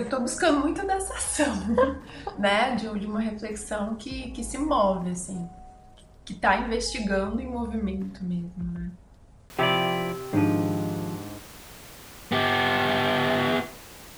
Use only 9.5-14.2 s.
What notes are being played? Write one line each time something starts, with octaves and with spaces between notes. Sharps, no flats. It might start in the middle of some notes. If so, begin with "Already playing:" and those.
C3 F3 E4 G4 D5
G#2 D#3 F3 D4
B3 G4